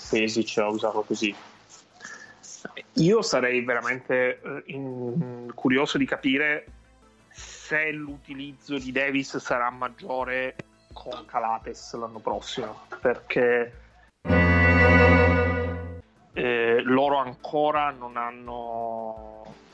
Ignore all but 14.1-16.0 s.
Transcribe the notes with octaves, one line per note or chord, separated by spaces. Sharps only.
F2 B3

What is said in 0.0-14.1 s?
Pesic a usarlo così. Io sarei veramente eh, in- curioso di capire se l'utilizzo di Davis sarà maggiore con Calates l'anno prossimo, perché